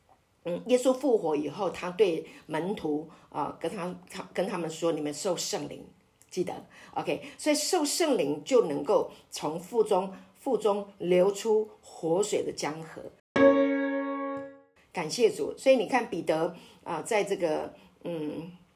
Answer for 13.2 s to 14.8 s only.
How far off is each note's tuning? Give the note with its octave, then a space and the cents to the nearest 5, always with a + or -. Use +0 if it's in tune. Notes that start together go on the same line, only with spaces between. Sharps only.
C#4 +0 A#4 -20 C#5 -25